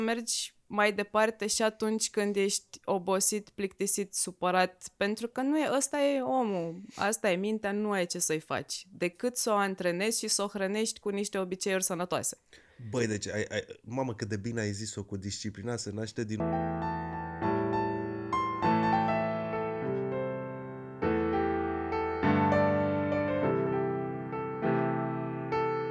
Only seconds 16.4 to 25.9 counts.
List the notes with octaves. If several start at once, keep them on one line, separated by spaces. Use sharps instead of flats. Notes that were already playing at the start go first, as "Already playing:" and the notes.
Already playing: E2 E3 A3 E5
G5
A5
A5
A2 G3 A5
A5
C6
A2 E3 A3 A5
A5
G5
E5
A4
C3 G3
C5
E2 E3 A3 A4
G4
A4
G2 D3 A3
D5
D5
C5
C3 E3 G3 A4
A4
G4
A4
C3 E3 A3 G4
A4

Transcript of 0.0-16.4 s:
mergi mai departe și atunci când ești obosit, plictisit, supărat, pentru că nu e, ăsta e omul, asta e mintea, nu ai ce să-i faci, decât să o antrenezi și să o hrănești cu niște obiceiuri sănătoase. Băi, deci, ai, ai, mamă, cât de bine ai zis-o cu disciplina, se naște din